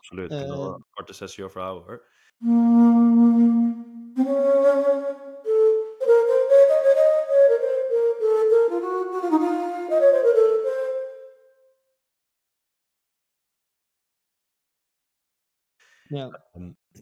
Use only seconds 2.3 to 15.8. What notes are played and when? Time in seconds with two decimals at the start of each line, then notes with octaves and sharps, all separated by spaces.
2.42 A#3
4.16 C4
4.25 C#4
5.45 A4
6.00 C5
6.06 A#4
6.28 C5
6.48 C#5
6.68 D#5
6.82 C#5
6.95 D#5
7.28 C#5
7.48 A#4
7.60 C5
7.89 A#4
8.20 A4
8.50 A#4
8.69 F4
8.81 F#4
9.11 F#4
9.21 F4
9.30 D#4
9.39 F4
9.89 D#5
10.00 C#5
10.12 C5
10.23 A#4
10.34 A4
10.64 C5